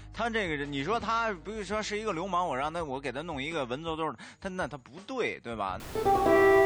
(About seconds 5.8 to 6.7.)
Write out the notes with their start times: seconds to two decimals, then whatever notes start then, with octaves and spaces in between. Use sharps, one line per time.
5.95 A4
6.05 G4
6.15 F#4
6.26 E4 G4